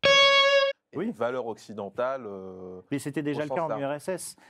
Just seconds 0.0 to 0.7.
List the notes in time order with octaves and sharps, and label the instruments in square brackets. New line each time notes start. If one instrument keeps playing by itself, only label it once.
[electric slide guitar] C#5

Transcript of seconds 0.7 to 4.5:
oui. valeur occidentale. Euh, Mais c'était déjà le cas en URSS.